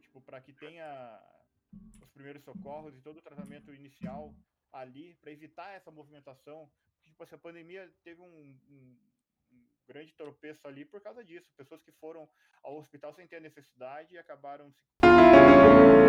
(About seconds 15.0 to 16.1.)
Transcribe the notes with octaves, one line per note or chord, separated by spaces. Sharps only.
E2 F4
E4
C#3 G3 C#4
C#4
E2 A3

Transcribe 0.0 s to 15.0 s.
Tipo, para que tenha os primeiros socorros e todo o tratamento inicial ali para evitar essa movimentação. Tipo, essa pandemia teve um, um, grande tropeço ali por causa disso. Pessoas que foram ao hospital sem ter necessidade e acabaram se